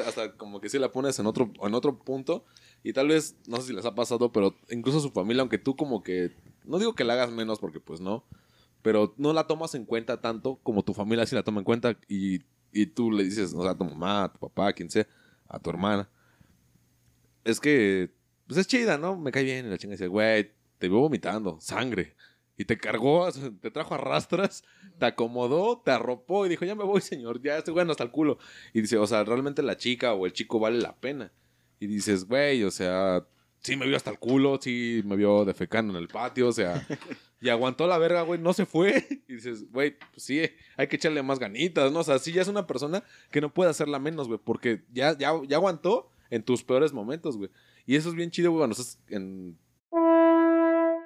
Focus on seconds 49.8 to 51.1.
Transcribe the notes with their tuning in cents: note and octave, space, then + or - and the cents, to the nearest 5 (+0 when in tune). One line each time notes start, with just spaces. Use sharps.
E4 +0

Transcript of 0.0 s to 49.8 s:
hasta como que si la pones en otro, en otro punto y tal vez, no sé si les ha pasado, pero incluso su familia, aunque tú como que, no digo que la hagas menos porque pues no, pero no la tomas en cuenta tanto como tu familia sí la toma en cuenta y, y tú le dices, o sea, a tu mamá, a tu papá, a quien sea, a tu hermana. Es que, pues es chida, ¿no? Me cae bien y la chinga dice, güey, te veo vomitando, sangre. Y te cargó, te trajo a rastras, te acomodó, te arropó y dijo, ya me voy, señor, ya estoy bueno hasta el culo. Y dice, o sea, realmente la chica o el chico vale la pena. Y dices, güey, o sea, sí me vio hasta el culo, sí me vio defecando en el patio, o sea, y aguantó la verga, güey, no se fue. Y dices, güey, pues sí, hay que echarle más ganitas, ¿no? O sea, sí ya es una persona que no puede hacerla menos, güey, porque ya, ya, ya aguantó en tus peores momentos, güey. Y eso es bien chido, güey, cuando estás en...